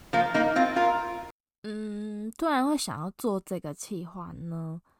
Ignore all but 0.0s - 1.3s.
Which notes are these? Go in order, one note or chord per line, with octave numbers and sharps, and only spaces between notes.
F3 A#3
A#3 D#4
C4 F4
F4 A#4